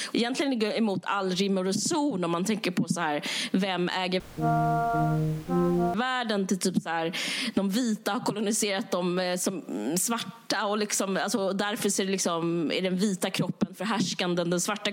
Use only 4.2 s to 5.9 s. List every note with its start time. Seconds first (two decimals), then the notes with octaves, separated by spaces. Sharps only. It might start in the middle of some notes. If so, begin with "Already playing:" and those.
4.38 D#3 A#3
4.93 D#3
5.48 F3 C4
5.76 A#3